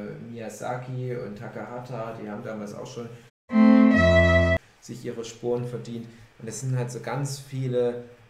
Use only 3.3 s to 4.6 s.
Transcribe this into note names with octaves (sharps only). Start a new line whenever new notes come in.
A3 C4
F2 E5